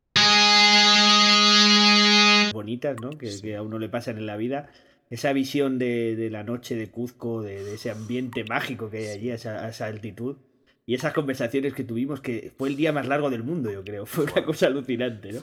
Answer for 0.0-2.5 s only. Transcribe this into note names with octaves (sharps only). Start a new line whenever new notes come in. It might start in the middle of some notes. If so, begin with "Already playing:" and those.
G#3 G#4